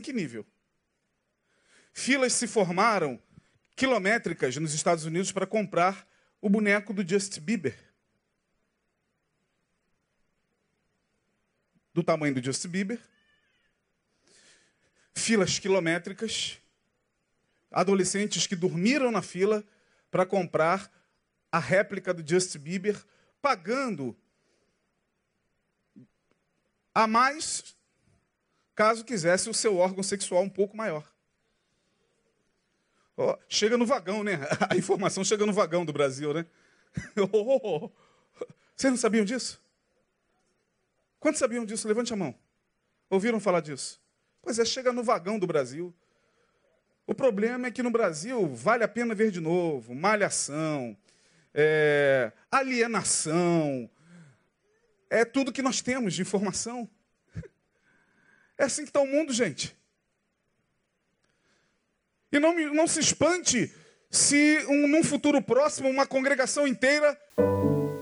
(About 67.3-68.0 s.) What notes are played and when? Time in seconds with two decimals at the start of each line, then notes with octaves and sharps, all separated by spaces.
67.38 G2 B4 D5
67.62 D3 A3 C#4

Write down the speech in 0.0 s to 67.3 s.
que nível? Filas se formaram quilométricas nos Estados Unidos para comprar o boneco do Justin Bieber. do tamanho do Justin Bieber, filas quilométricas, adolescentes que dormiram na fila para comprar a réplica do Justin Bieber, pagando a mais caso quisesse o seu órgão sexual um pouco maior. Oh, chega no vagão, né? A informação chega no vagão do Brasil, né? Oh, Vocês não sabiam disso? Quantos sabiam disso? Levante a mão. Ouviram falar disso? Pois é, chega no vagão do Brasil. O problema é que no Brasil vale a pena ver de novo malhação, é, alienação, é tudo que nós temos de informação. É assim que está o mundo, gente. E não, não se espante se um, num futuro próximo uma congregação inteira